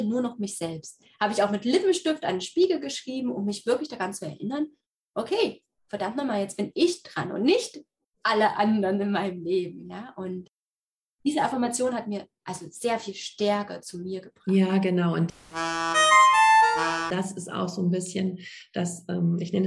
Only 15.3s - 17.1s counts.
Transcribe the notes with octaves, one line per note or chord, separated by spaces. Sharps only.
E3
D#5
C6
A5
A#4
E3